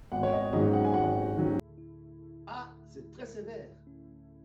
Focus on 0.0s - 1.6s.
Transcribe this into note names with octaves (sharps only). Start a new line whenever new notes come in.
G#1 F#5
C#5
D#5
G#2 D#3 F#3 C#4 D#5
F#5
G#5
G#1 F#5
D#3 F#3 C#4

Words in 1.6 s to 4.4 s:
Ah, c'est très sévère.